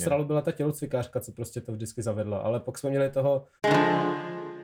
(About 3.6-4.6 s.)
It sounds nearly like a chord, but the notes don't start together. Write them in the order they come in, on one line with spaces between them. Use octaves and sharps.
G#3 D3 D#3 F3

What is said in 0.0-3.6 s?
sralo, byla ta tělocvikářka, co prostě to vždycky zavedla. Ale pak jsme měli toho,